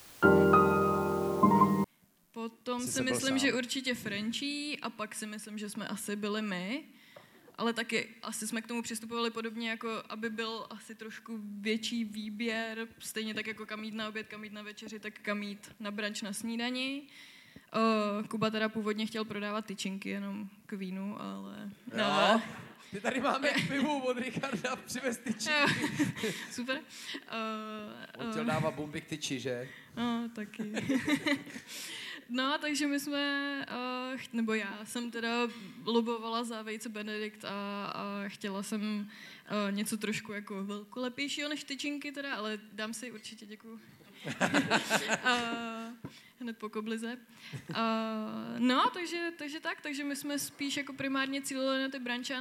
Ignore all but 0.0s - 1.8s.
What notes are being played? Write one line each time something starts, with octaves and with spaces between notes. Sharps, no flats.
F2 D#3 G3 F6
D#6
G2 D#3 G#3 C6
A#5
C6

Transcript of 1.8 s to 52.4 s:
Potom Jsi si myslím, sám. že určitě Frenčí a pak si myslím, že jsme asi byli my. Ale taky asi jsme k tomu přistupovali podobně, jako aby byl asi trošku větší výběr, stejně tak jako kam jít na oběd, kam jít na večeři, tak kam jít na brunch, na snídani. Uh, Kuba teda původně chtěl prodávat tyčinky jenom k vínu, ale... Jo. Ty tady máme pivu od Richarda, přivez tyči. Super. Uh, On chtěl dávat bomby k tyči, že? No, taky. no, takže my jsme, uh, nebo já jsem teda lobovala za vejce Benedikt a, a chtěla jsem uh, něco trošku jako velkolepějšího než tyčinky teda, ale dám si určitě, děkuju. uh, hned po koblize. Uh, no, takže, takže tak, takže my jsme spíš jako primárně cílili na ty branče a